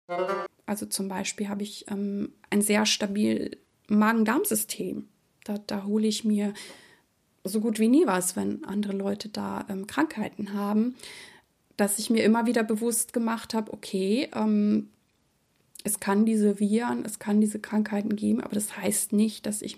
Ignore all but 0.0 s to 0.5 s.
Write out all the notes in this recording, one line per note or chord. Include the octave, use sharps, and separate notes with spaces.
F3
F#3
G3